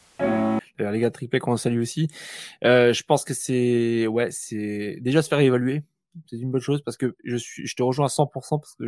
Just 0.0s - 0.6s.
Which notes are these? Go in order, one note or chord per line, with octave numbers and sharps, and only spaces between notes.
A2 F#3 C#4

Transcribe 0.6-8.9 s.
les gars de Triplet qu'on salue aussi. Euh, je pense que c'est, ouais, c'est déjà se faire évaluer. C'est une bonne chose parce que je suis, je te rejoins à 100% parce que